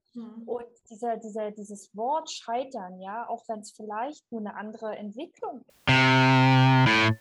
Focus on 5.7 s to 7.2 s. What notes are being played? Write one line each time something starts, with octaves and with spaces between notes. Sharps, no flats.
C3
A2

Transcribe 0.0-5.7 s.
Mhm. Und dieser, dieser, dieses Wort scheitern, ja, auch wenn es vielleicht nur eine andere Entwicklung